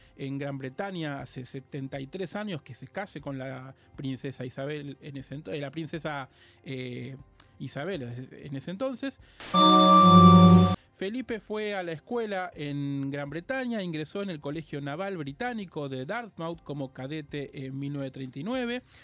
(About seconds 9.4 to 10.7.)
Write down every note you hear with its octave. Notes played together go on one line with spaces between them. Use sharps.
F#3 D#4 D6
G2 F3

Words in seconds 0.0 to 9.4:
en Gran Bretaña hace 73 años que se case con la princesa Isabel en ese entonces, eh, la princesa eh, Isabel en ese entonces.